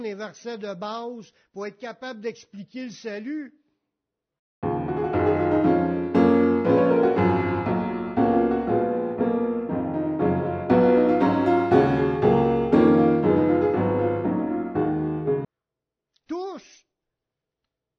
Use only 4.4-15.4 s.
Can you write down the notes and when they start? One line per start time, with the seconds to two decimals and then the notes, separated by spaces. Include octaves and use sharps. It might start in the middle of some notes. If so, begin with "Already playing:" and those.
4.63 D#2 C#3 F3
4.88 F#4
4.97 G#4
5.04 F#4
5.13 F#1 F#2 D#3 F4
5.26 G#4
5.39 F4
5.51 D#4
5.64 F2 F3 G#3 C#4 F4
6.14 F#2 F3 A#3 C#4
6.65 A#1 A#2 F3 G#3 C#4 B4
6.77 C#5
6.90 A#4
7.03 F#4
7.16 G#1 F#2 F3 G#4
7.66 B1 A#2 F#3
8.16 C#2 B2 A#3 C#4 F#4
8.33 F4
8.51 F#4
8.67 A#1 A#2 F3 G#3 B3 F4
9.18 B1 B2 A#3
9.69 F1 F2 D#3 D#4
9.94 D#4
10.19 F#1 F2 C#3 F#3 C#4 F4
10.45 F4
10.70 B1 B2 F#3 B3 F#4
10.83 F4
10.96 D#4
11.09 F4
11.20 G#2 F#3 C#4 D#4
11.46 F4
11.71 D#2 C#3 G#3 C#4 F#4
11.97 G#4
12.22 C#2 C#3 F#3 A#3 G#4
12.72 F2 D#3 A#3 C#4 F4
12.98 F4
13.23 F#2 C#3 F3 G#3 B3 D#4
13.36 D#4
13.49 F4
13.61 G#4
13.74 G#1 G#2 F#3 B3 F#4
13.99 F4
14.24 B1 A#2 F#3 C#4 D#4
14.50 F4
14.75 D#2 D#3 G#3 F#4
15.26 C#3 G#3